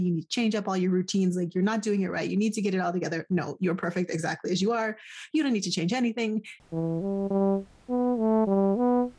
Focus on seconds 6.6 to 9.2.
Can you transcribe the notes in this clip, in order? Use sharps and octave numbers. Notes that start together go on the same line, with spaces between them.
E3
G3
G3
B3
A3
G3
B3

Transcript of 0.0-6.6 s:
You need to change up all your routines. Like, you're not doing it right. You need to get it all together. No, you're perfect exactly as you are. You don't need to change anything.